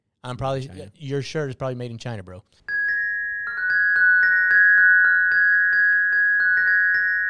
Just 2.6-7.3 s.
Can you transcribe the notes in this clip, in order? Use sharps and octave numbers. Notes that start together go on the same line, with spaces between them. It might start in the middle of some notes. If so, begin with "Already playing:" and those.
G#6
A#6
F6
F#6
G#6
F#6
A#6
G#6
F#6
F6
G#6
A#6
G#6
G#6
G#6
F#6
A#6
G#6
A#6